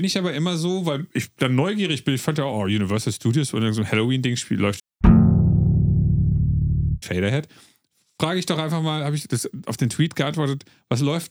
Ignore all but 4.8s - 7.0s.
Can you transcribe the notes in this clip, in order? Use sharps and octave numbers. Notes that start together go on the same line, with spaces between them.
D1 F2 F3 A3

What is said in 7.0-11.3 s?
Faderhead. Frage ich doch einfach mal, habe ich das auf den Tweet geantwortet, was läuft